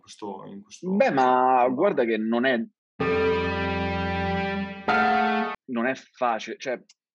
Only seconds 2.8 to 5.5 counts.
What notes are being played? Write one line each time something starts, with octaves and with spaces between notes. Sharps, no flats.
F2 G3 A4
A3 G#4 D#5 F5 F#5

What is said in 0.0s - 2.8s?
questo... In questo Beh, ma guarda che non è,